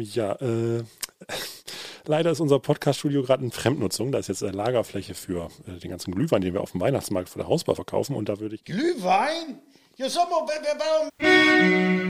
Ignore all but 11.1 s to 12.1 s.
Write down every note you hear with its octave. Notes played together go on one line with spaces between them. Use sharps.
D#4 F#4
F#3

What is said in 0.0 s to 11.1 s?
ja, äh, leider ist unser Podcast-Studio gerade in Fremdnutzung. Da ist jetzt eine Lagerfläche für äh, den ganzen Glühwein, den wir auf dem Weihnachtsmarkt vor der Hausbar verkaufen. Und da würde ich Glühwein? Ja, sag mal, wa- wa- warum